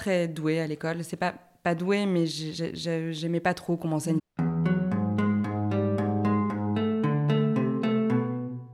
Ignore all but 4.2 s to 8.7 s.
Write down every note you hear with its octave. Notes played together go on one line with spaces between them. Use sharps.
E2
F#3
G#2
G#3
G#2
G3
G#2
G#3
G#2
A3
D3
A3
C3
A3
B2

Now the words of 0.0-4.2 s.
très douée à l'école. C'est pas pas douée, mais j'aimais pas trop qu'on m'enseigne